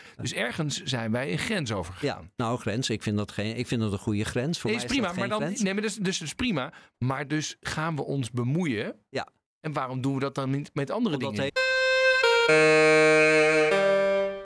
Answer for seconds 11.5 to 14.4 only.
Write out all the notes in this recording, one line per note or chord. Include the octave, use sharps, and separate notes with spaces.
C5
A#4
D#3
G3